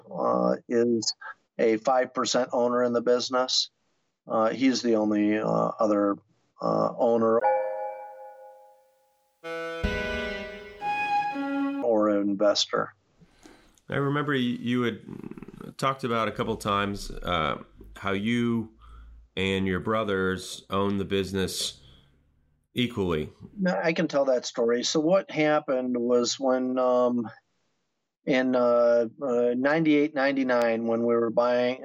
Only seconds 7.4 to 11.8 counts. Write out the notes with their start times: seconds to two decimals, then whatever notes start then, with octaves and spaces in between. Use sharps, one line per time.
7.41 C5 C#5 D#5 G#5
9.44 E3
9.84 G3 G#3 A#3 B4
10.82 G#5
11.32 C#4